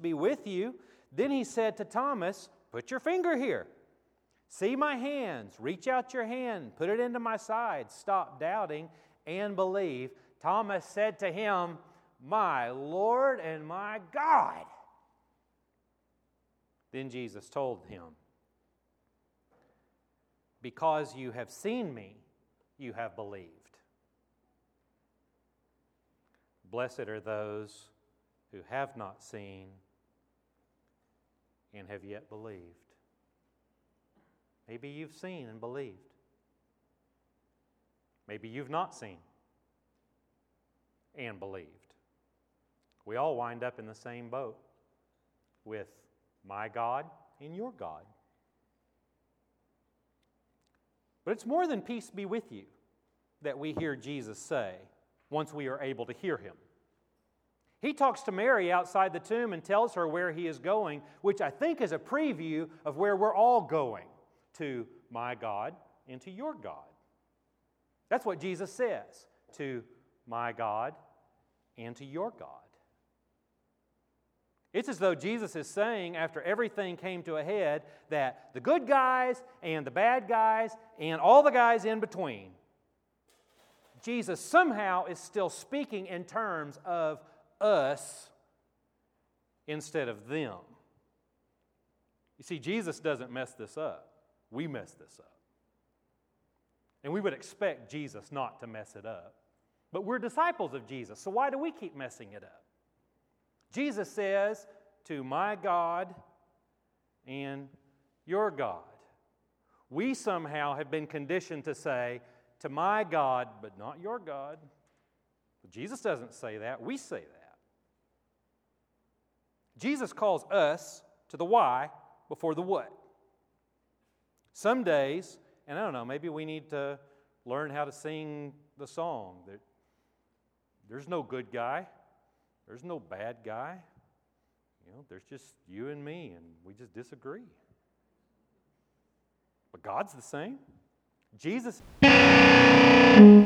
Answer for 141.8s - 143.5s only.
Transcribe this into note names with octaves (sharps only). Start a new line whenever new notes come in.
B3 C#4
G#3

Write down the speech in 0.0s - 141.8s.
be with you. Then he said to Thomas, Put your finger here See my hands, reach out your hand, put it into my side, stop doubting and believe. Thomas said to him, My Lord and my God. Then Jesus told him, Because you have seen me, you have believed. Blessed are those who have not seen and have yet believed. Maybe you've seen and believed. Maybe you've not seen and believed. We all wind up in the same boat with my God and your God. But it's more than peace be with you that we hear Jesus say once we are able to hear him. He talks to Mary outside the tomb and tells her where he is going, which I think is a preview of where we're all going to my God and to your God. That's what Jesus says to my God and to your God. It's as though Jesus is saying, after everything came to a head, that the good guys and the bad guys and all the guys in between, Jesus somehow is still speaking in terms of us instead of them. You see, Jesus doesn't mess this up, we mess this up. And we would expect Jesus not to mess it up. But we're disciples of Jesus, so why do we keep messing it up? Jesus says, To my God and your God. We somehow have been conditioned to say, To my God, but not your God. But Jesus doesn't say that, we say that. Jesus calls us to the why before the what. Some days, and I don't know, maybe we need to learn how to sing the song that there's no good guy, there's no bad guy. You know, there's just you and me, and we just disagree. But God's the same. Jesus